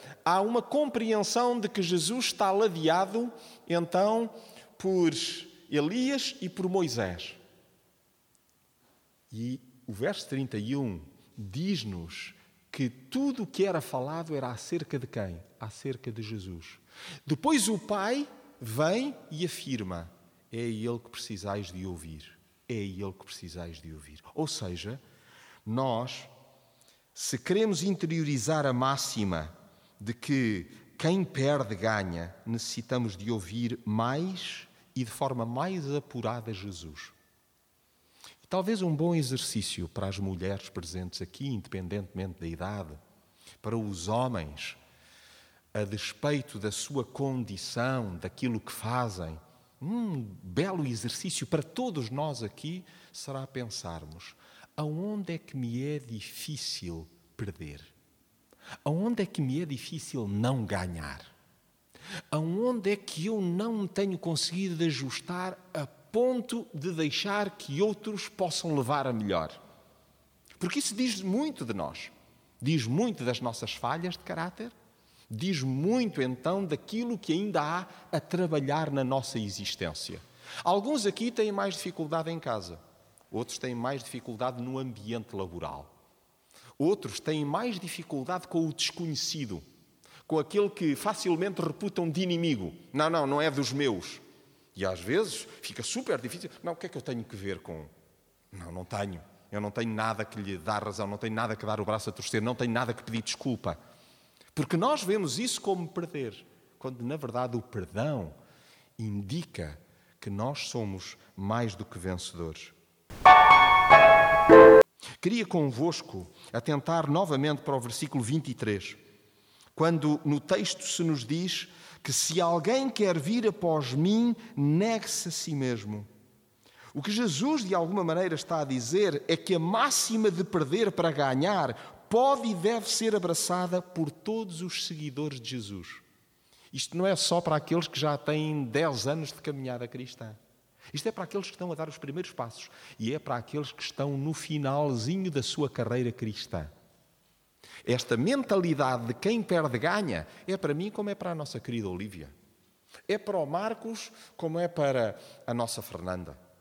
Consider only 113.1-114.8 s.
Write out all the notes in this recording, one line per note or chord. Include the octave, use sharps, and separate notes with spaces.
F#5 A5 A#5 C#6 D6
C#6
E5 G#5 C#6
E4 A4 C5